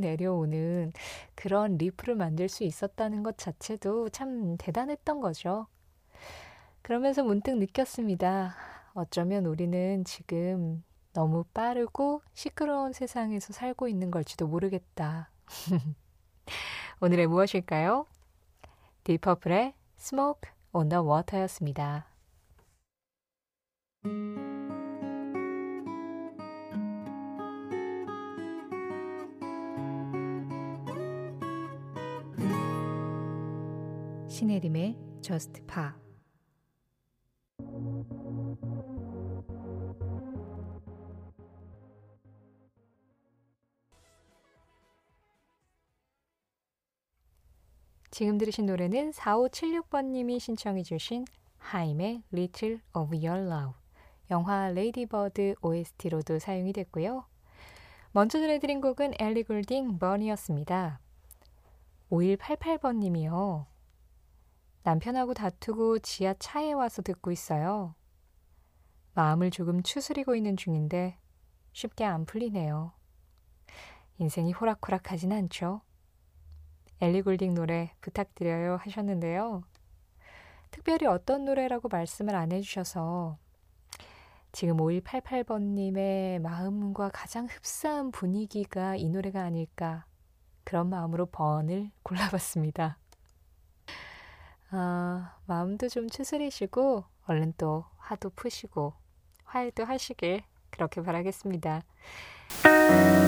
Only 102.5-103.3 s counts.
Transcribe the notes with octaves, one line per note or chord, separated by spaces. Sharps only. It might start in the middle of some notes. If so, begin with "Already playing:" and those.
D#4 F#4
F#2 E3